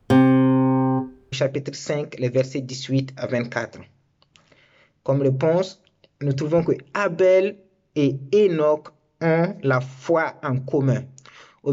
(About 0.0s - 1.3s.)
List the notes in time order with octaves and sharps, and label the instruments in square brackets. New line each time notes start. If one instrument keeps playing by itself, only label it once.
[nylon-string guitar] C3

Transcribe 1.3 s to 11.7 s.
chapitre 5, les versets 18 à 24 comme réponse, nous trouvons que Abel et Enoch ont la foi en commun. Au